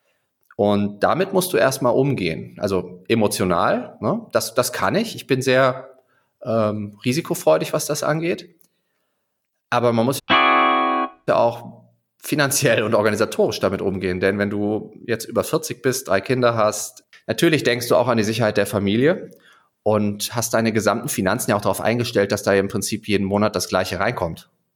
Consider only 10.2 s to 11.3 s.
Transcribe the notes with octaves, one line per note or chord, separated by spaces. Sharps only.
C4 E4 F#4 G#4 D5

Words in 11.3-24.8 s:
ja auch finanziell und organisatorisch damit umgehen. Denn wenn du jetzt über 40 bist, drei Kinder hast, natürlich denkst du auch an die Sicherheit der Familie und hast deine gesamten Finanzen ja auch darauf eingestellt, dass da im Prinzip jeden Monat das Gleiche reinkommt.